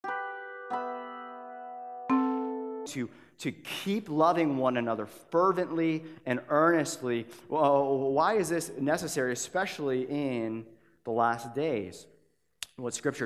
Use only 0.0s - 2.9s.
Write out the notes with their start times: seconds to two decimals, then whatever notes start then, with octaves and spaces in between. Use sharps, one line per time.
0.04 G4 B4
0.70 B3 E5 B5
2.10 C4 A4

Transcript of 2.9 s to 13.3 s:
to, to keep loving one another fervently and earnestly? Well, why is this necessary, especially in the last days? What Scripture